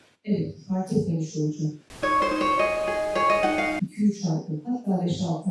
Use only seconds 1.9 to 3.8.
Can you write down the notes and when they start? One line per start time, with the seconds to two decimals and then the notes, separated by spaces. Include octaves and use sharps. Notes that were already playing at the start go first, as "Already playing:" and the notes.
2.02 D#4 C#5
2.22 C5
2.31 D#4
2.41 C#5
2.59 G#4 D#5
2.87 G#4
3.15 G#4 C#5
3.30 D#5
3.43 D#4 F#5
3.58 F5